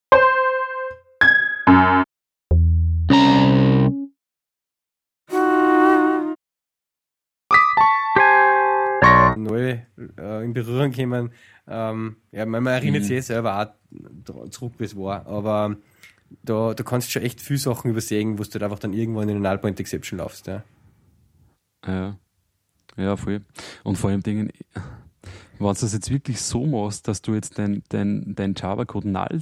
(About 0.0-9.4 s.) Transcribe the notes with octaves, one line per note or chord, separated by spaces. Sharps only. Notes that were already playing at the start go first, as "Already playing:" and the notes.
C5
G#6
F#2
E2
C2 C#4 A#5
D#4 F4 F#4
D6 D#6 B6
A5 C#6
G4 C5 G#5
B1 C#5 D5 C6 C#6 A#6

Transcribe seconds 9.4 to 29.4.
neu äh, in Berührung kommen, ähm, ja, man, erinnert mhm. sich eh selber auch zurück, es war, aber da, da kannst du schon echt viele Sachen übersehen, wo du halt einfach dann irgendwo in eine Null Point Exception laufst, ja. Ja, ja, voll. Und vor allem Dingen, wenn du das jetzt wirklich so machst, dass du jetzt dein, dein, dein Java-Code null